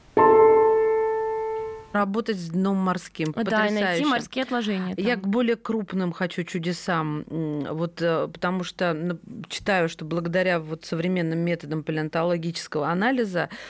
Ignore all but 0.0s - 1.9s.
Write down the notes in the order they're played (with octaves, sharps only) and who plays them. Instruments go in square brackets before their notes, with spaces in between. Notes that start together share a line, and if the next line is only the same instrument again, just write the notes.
[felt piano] A4 A5 C6